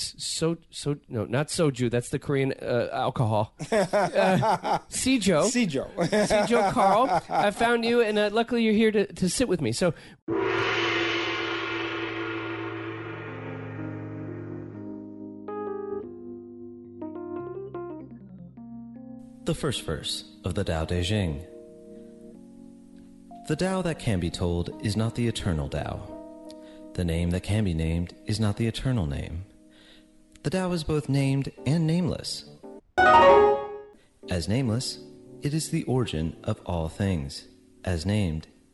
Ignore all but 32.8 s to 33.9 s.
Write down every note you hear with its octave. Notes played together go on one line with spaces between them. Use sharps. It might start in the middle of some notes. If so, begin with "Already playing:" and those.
F#5
D#5
A#5
C#5
G#4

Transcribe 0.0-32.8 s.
so so no not soju that's the Korean uh, alcohol. uh, Sijo. Sijo. Sijo Carl. I found you, and uh, luckily you're here to, to sit with me. So The first verse of the Tao Te Ching. The Tao that can be told is not the eternal Tao. The name that can be named is not the eternal name. The Tao is both named and nameless.